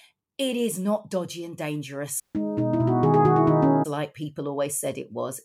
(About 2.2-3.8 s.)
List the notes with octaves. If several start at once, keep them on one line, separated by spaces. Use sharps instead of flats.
G#3 D#4
B2 D#4
E4
B2
F#4
D#3 G#4
G#4
D#3 F#4
E4
D#3 D#4
C#4